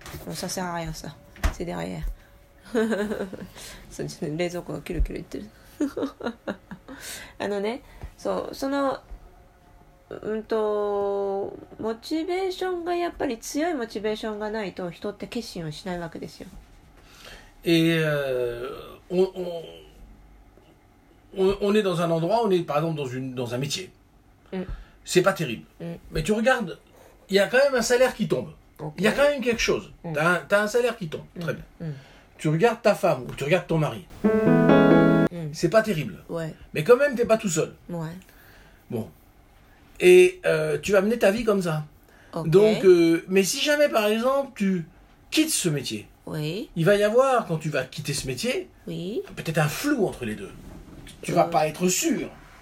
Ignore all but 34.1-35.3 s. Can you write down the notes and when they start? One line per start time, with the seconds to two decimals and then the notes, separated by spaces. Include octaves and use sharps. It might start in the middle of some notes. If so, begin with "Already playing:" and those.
34.24 G#3 A3
34.46 E3 B3
34.69 G#3 C#4
34.91 E3 C#4